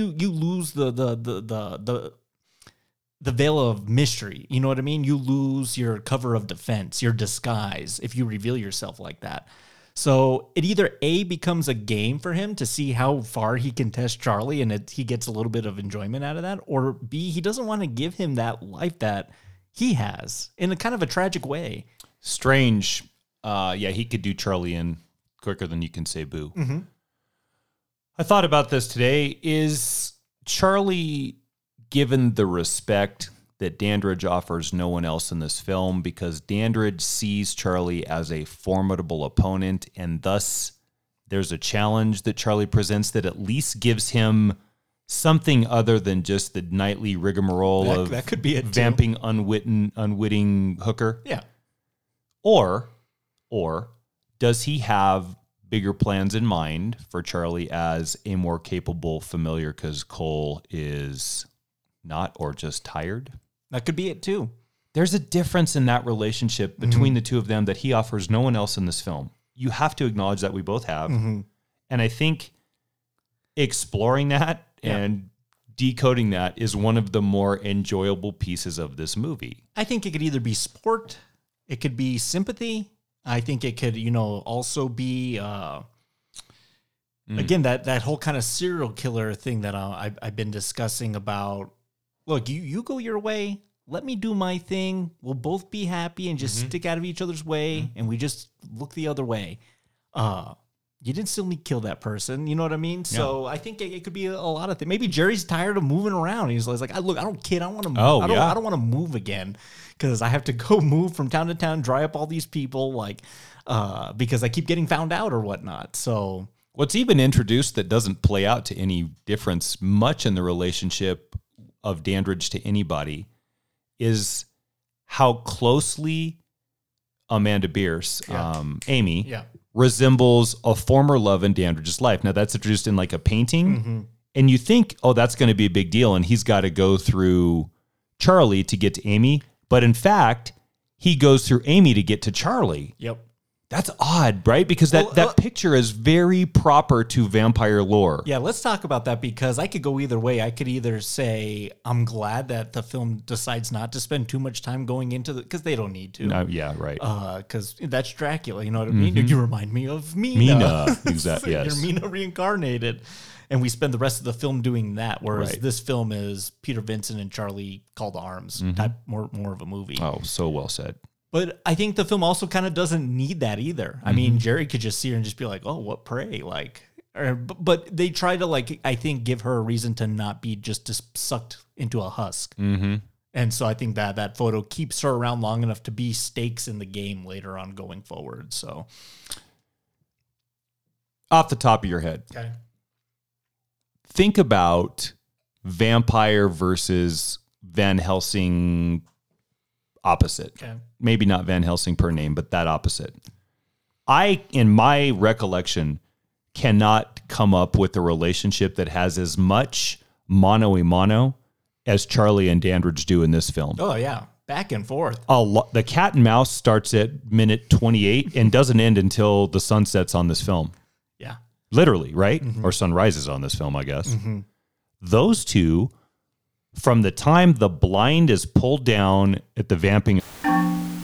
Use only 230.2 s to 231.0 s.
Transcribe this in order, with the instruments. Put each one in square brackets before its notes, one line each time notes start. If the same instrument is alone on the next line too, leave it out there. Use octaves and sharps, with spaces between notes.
[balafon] F3 B3 D4 G5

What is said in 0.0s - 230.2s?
you you lose the the the the the the veil of mystery. You know what I mean? You lose your cover of defense, your disguise, if you reveal yourself like that. So it either A becomes a game for him to see how far he can test Charlie and it, he gets a little bit of enjoyment out of that, or B, he doesn't want to give him that life that he has in a kind of a tragic way. Strange. Uh, yeah, he could do Charlie in quicker than you can say boo. Mm-hmm. I thought about this today. Is Charlie given the respect that Dandridge offers no one else in this film because Dandridge sees Charlie as a formidable opponent and thus there's a challenge that Charlie presents that at least gives him something other than just the nightly rigmarole That- of that could be it, too. vamping unwitting unwitting hooker Yeah. or or does he have bigger plans in mind for Charlie as a more capable familiar cuz Cole is not or just tired? That could be it too. There's a difference in that relationship mm-hmm. between the two of them that he offers no one else in this film. You have to acknowledge that we both have. Mm-hmm. And I think exploring that and decoding that is one of the more enjoyable pieces of this movie. I think it could either be sport, it could be sympathy. I think it could, you know, also be uh, again that that whole kind of serial killer thing that uh, I've, I've been discussing about. Look, you you go your way. Let me do my thing. We'll both be happy and just stick out of each other's way, and we just look the other way. Uh, you didn't still need to kill that person. You know what I mean? So I think it, it could be a, a lot of things. Maybe Jerry's tired of moving around. He's like, I look, I don't kid. I want to. Oh, I don't. yeah. I don't want to move again because I have to go move from town to town, dry up all these people, like, uh, because I keep getting found out or whatnot. So What's even introduced that doesn't play out to any difference much in the relationship of Dandridge to anybody is how closely Amanda Bearse, um, Amy, Yeah. resembles a former love in Dandridge's life. Now that's introduced in like a painting, and you think, oh, that's going to be a big deal, and he's got to go through Charlie to get to Amy, but in fact, he goes through Amy to get to Charlie. yep. That's odd, right? Because that, Well, that uh, picture is very proper to vampire lore. Yeah, let's talk about that because I could go either way. I could either say I'm glad that the film decides not to spend too much time going into the because they don't need to. Uh, yeah, right. because that's Dracula. You know what I mean? You remind me of Mina. Mina, exact- You're. Mina reincarnated, and we spend the rest of the film doing that. Whereas Right. this film is Peter Vincent and Charlie call to arms type more more of a movie. oh, so well said. But I think the film also kind of doesn't need that either. I mean, Jerry could just see her and just be like, "Oh, what prey?" Like, or, but, but they try to like, I think, give her a reason to not be just, just sucked into a husk. Mm-hmm. And so I think that that photo keeps her around long enough to be stakes in the game later on going forward. So Off the top of your head, okay, think about vampire versus Van Helsing opposite. okay, Maybe not Van Helsing per name, but that opposite. I, in my recollection, cannot come up with a relationship that has as much mono a mono as Charlie and Dandridge do in this film. oh yeah, back and forth. a lo- the cat and mouse starts at minute 28 and doesn't end until the sun sets on this film literally right? Mm-hmm. Or sun rises on this film i guess. Mm-hmm. Those two from the time the blind is pulled down at the vamping